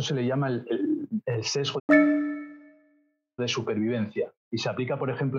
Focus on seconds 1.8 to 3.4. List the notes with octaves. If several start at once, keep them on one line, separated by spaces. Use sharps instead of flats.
D4 D#5 E6 A6 C#7